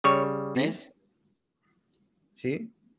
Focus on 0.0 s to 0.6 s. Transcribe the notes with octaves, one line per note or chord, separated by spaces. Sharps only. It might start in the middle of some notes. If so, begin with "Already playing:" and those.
C#3 G3 C#5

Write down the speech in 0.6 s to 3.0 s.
3 ¿Sí?